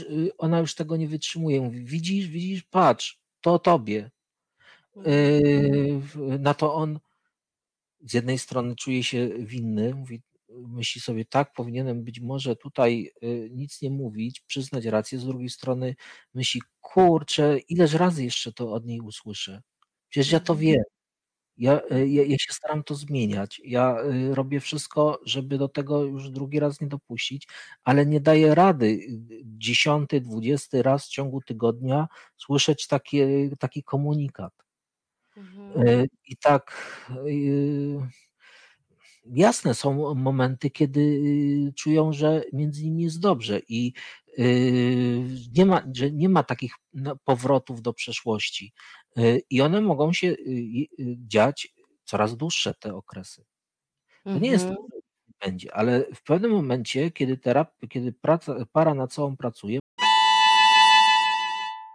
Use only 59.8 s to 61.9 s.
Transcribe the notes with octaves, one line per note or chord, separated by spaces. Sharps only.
A5 B5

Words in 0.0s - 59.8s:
y, ona już tego nie wytrzymuje. Mówi, widzisz, widzisz, patrz, to tobie. Y, w- Na to on z jednej strony czuje się winny, mówi, myśli sobie, tak, powinienem być może tutaj y, nic nie mówić, przyznać rację, z drugiej strony myśli, kurczę, ileż razy jeszcze to od niej usłyszę. Przecież ja to wiem. Ja, y, ja, ja się staram to zmieniać. Ja robię wszystko, żeby do tego już drugi raz nie dopuścić, ale nie daję rady dziesiąty, dwudziesty raz w ciągu tygodnia słyszeć takie, taki komunikat. Mhm. Y, I tak y, jasne są momenty, kiedy y, czują, że między nimi jest dobrze i y, nie ma, że nie ma takich no, powrotów do przeszłości. Y, I one mogą się dziać coraz dłuższe te okresy. To nie jest Mhm. będzie, ale w pewnym momencie, kiedy, terap, kiedy praca, para nad sobą pracuje,